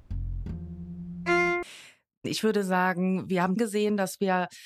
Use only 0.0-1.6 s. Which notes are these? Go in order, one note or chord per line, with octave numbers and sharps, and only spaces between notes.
F1
E2 F3
F4